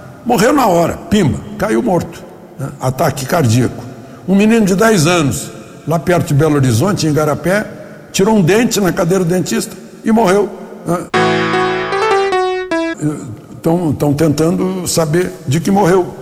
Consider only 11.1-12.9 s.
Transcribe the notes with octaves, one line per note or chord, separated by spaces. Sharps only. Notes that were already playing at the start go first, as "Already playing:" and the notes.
A2 E3 F#4
F#4
G4
A4
G4
F#4
E4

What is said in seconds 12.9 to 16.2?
Estão né? tentando saber de que morreu.